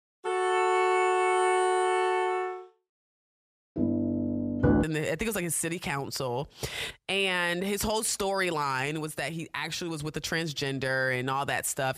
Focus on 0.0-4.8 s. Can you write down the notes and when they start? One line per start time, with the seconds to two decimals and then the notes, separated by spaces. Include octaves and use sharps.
0.24 F#4 A4
3.76 G1 E4
4.63 A1 D2 B4 F#6